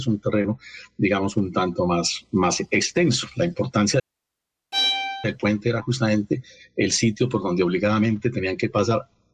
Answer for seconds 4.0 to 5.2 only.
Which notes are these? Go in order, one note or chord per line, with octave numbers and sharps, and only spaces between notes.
G5